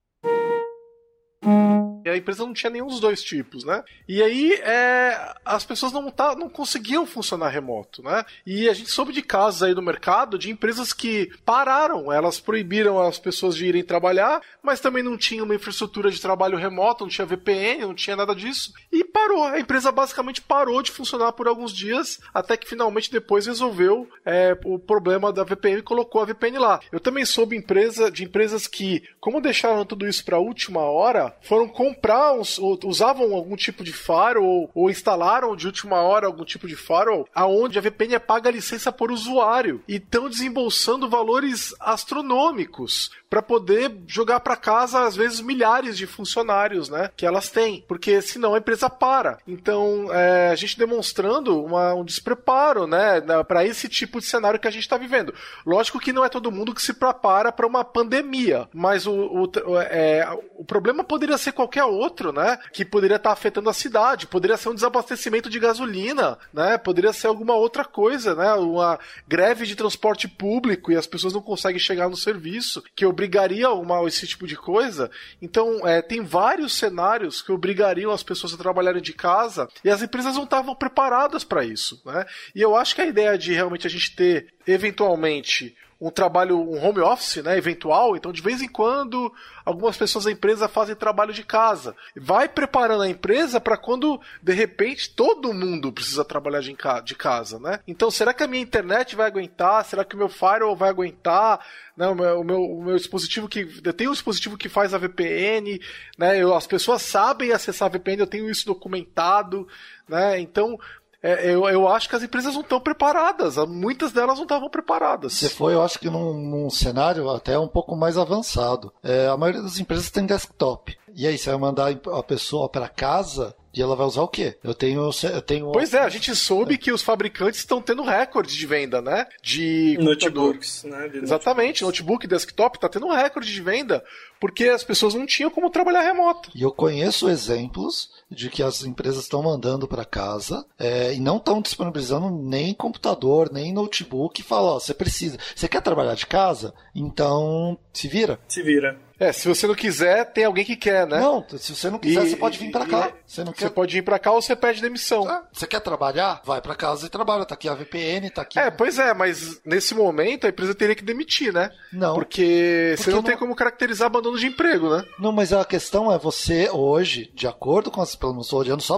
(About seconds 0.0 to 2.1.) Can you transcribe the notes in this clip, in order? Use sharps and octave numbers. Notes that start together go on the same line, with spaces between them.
A#4
G#3